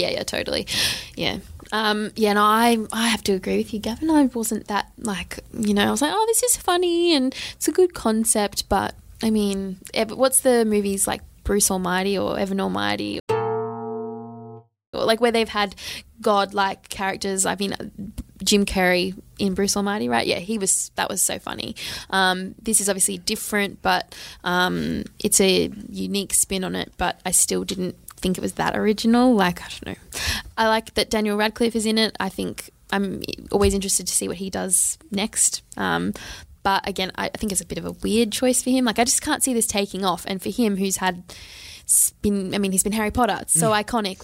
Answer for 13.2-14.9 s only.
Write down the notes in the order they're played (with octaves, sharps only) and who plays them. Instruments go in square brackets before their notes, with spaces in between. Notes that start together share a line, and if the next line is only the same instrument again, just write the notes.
[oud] A#2 A4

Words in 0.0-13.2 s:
yeah, yeah, totally. Yeah. Um, yeah, no, I I have to agree with you, Gavin. I wasn't that like you know, I was like, oh, this is funny and it's a good concept, but I mean, what's the movies like Bruce Almighty or Evan Almighty